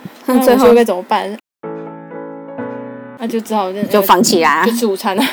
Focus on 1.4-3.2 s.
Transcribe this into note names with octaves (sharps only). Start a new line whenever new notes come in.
E3 A3 C#4 A4
A4
E3 A3 C#4 B4
C#5
B2 A3 C#4 B4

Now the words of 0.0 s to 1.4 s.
那 最后该怎么办？